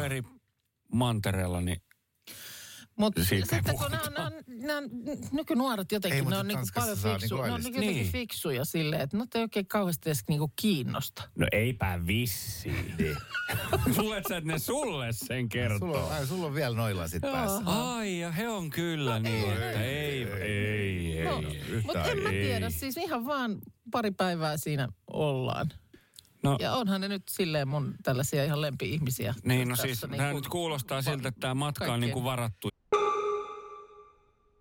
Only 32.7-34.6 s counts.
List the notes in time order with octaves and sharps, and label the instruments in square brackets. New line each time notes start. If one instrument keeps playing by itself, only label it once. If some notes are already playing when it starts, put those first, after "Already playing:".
[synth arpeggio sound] G#4 D6 D#6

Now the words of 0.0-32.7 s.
eri mantereella, niin Mutta ei sitten kun nämä, nämä, nämä nykynuoret Ei, jotenkin, mutta ne on niin Tanskassa paljon saa fiksu, niinku ne on laillisesti. jotenkin Niin. fiksuja silleen, että no ei oikein kauheasti edes niin kiinnosta. No eipä vissiin. Luulet sä, että ne sulle sen kertoo? Sulla on, ai, sulla on vielä noin lasit päässä. Ai, ja he on kyllä niin, että ei, ei, ei. No, mutta en mä ei. tiedä, siis ihan vaan pari päivää siinä ollaan. No, Ja onhan ne nyt silleen mun tällaisia ihan lempi-ihmisiä. niin, no siis tämä nyt kuulostaa siltä, että tämä matka on kaikkien- niin kuin varattu